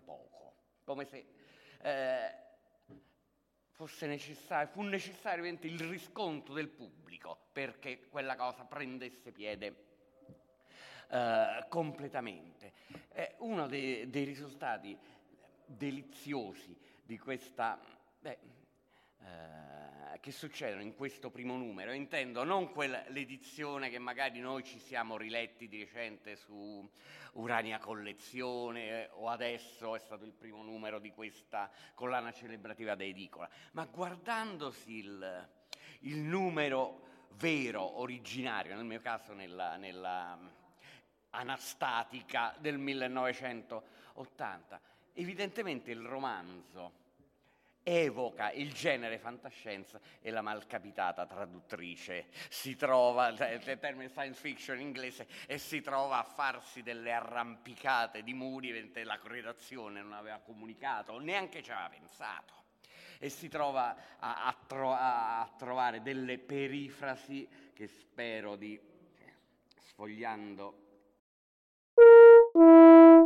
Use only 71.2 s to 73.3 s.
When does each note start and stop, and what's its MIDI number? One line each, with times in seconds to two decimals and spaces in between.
71.99 72.41 70
72.56 73.22 64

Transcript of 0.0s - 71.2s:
poco, come se eh, fosse necessario, fu necessario il riscontro del pubblico perché quella cosa prendesse piede eh, completamente. Eh, uno dei, dei, risultati deliziosi di questa, beh, eh, che succedono in questo primo numero. Intendo non quella, l'edizione che magari noi ci siamo riletti di recente su Urania Collezione eh, o adesso è stato il primo numero di questa collana celebrativa da edicola, ma guardandosi il, il numero vero, originario, nel mio caso nella, nella anastatica del 1980, evidentemente il romanzo evoca il genere fantascienza e la malcapitata traduttrice si trova, il termine science fiction in inglese, e si trova a farsi delle arrampicate di muri mentre la redazione non aveva comunicato, neanche ci aveva pensato. E si trova a, a, tro- a trovare delle perifrasi che spero di, sfogliando